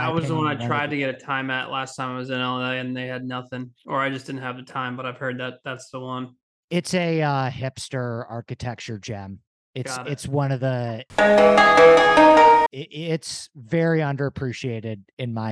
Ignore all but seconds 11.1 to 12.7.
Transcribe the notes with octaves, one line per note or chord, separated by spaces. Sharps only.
G#3
E3
G#4
E3
G#4
D#4
A#4